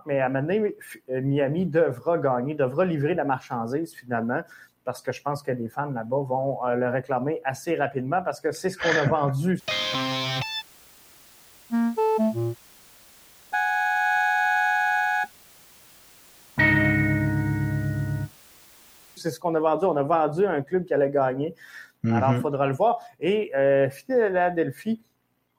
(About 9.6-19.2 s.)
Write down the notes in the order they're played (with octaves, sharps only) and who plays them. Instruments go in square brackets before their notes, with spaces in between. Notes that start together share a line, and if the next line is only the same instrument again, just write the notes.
[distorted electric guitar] C5 D#5
C3 C4
A5
[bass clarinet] A#3
A4
A3
A#2
[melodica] F#5 G#5
[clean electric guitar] C#2 G#2 D3 D#4 D#5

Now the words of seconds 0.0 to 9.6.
Mais à un moment donné, euh, Miami devra gagner, devra livrer la marchandise finalement parce que je pense que les fans là-bas vont euh, le réclamer assez rapidement parce que c'est ce qu'on a vendu.